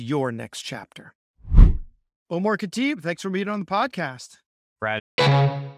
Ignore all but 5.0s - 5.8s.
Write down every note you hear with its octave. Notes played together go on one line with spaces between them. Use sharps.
C#3 B4